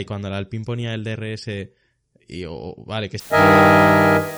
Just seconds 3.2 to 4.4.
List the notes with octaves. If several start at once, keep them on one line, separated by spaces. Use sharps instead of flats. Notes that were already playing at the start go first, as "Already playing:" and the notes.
G2 D#3 A#4 D#5 E5 G#5